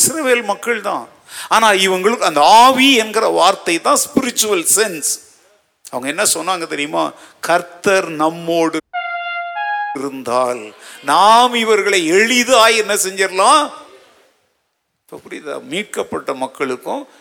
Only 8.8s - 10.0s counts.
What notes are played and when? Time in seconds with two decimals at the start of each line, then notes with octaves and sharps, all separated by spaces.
8.94 F5
9.56 G#5